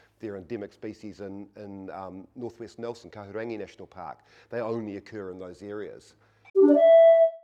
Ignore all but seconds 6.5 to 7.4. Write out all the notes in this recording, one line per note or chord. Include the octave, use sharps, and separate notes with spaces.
G4
D4
D5
E5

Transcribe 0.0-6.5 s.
There are endemic species in, in um, northwest Nelson, Kahurangi National Park. They only occur in those areas.